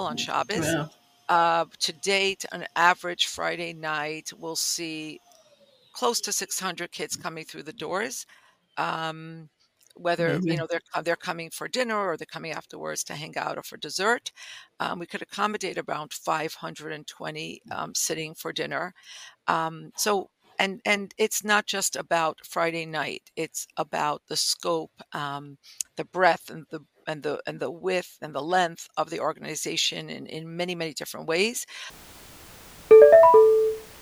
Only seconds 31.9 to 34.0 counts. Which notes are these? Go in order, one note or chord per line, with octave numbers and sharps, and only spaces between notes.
A4
D5
E5
B5
A4